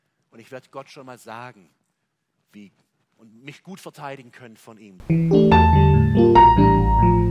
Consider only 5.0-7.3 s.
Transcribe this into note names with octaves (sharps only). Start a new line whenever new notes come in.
E3
A3 D4 G4
E2 A5
D3 G3
A2
G3 A#3 F4
A#1 A#5
A2 E3 G3 D4
A1
A2 F3